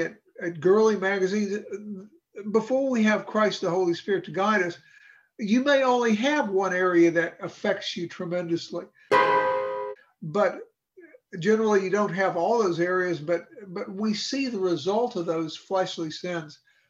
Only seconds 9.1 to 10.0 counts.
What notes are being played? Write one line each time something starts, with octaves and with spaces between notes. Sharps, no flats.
G#4 C5 B5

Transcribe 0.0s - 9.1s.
at, at girly magazines. Before we have Christ, the Holy Spirit, to guide us, you may only have one area that affects you tremendously,